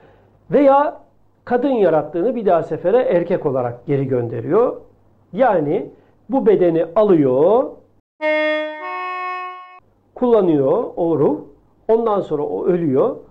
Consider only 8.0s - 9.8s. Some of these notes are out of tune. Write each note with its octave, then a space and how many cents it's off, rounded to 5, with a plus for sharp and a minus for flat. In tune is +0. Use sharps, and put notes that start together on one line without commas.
D#4 -25
F#4 -25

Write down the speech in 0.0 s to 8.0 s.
Veya kadın yarattığını bir daha sefere erkek olarak geri gönderiyor. Yani bu bedeni alıyor,